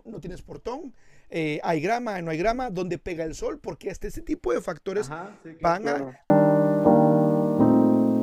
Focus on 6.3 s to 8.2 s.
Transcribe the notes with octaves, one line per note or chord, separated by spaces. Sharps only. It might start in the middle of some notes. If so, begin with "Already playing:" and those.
Already playing: D#3 G3 D4
D#3 G3 A#3 D4
A#2 A3 C4 D#4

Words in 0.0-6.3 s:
no tienes portón, eh, hay grama, no hay grama, donde pega el sol, porque hasta ese tipo de factores van, a,